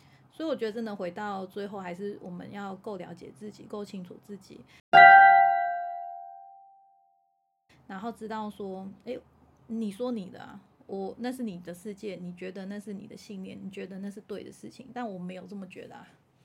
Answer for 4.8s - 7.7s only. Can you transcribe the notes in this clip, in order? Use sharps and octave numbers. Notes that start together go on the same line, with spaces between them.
F5 G5 G6 B6